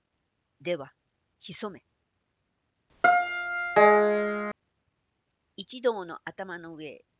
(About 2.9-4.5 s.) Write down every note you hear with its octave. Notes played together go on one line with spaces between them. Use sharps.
F5
G#3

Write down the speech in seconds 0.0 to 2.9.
では、潜め。